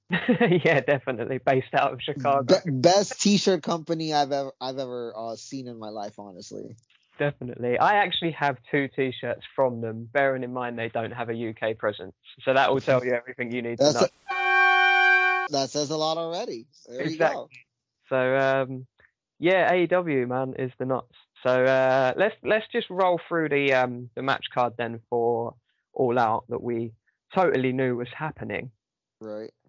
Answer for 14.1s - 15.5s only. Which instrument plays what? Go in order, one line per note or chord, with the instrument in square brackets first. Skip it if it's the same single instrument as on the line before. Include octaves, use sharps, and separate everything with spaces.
[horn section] F#4 F#5 G5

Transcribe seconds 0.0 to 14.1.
yeah, definitely based out of Chicago. Be- best T-shirt company I've ever I've ever uh, seen in my life, honestly. Definitely. I actually have two T-shirts from them, bearing in mind they don't have a UK presence. So that will tell you everything you need to know.